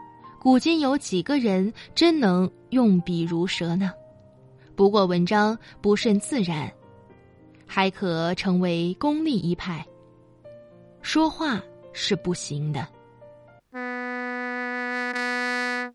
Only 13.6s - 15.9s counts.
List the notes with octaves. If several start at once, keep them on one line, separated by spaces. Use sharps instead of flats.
B3
B3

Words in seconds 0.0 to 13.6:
古今有几个人真能用笔如蛇呢？不过文章不甚自然，还可成为功利一派。说话是不行的。